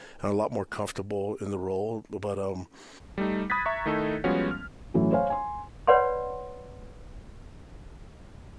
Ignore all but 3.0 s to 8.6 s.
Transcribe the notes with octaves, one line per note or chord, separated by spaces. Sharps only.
G3 A3 D#4
B5 D#6 F#6 G#6 A6 B6
E5 A#5 C#6
D#3 A3 D#4 E4 A4
F3 G3 G#3 B3 C#4 F#4
F6
A2 E3 F#3 A3 C#4 F#4
C5 C#5 F5 G#5
G#5 C6
B4 C#5 D5 F#5 B5 C6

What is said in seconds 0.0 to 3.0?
and a lot more comfortable in the role. But um,